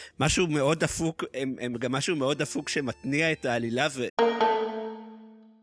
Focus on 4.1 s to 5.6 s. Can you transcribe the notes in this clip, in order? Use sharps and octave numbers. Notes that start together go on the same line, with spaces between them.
A#3
A3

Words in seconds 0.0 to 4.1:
משהו מאוד דפוק, הם, הם גם משהו מאוד דפוק שמתניע את העלילה ו...